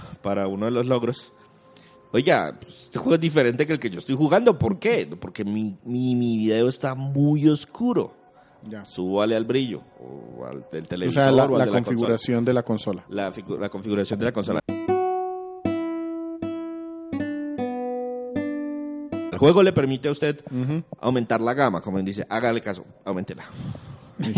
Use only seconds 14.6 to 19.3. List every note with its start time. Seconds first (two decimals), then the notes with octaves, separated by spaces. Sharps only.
14.69 E4
14.88 F#4
15.65 E4
16.42 E4
17.13 C#4
17.20 D4
17.58 B3
18.36 D4
19.12 E4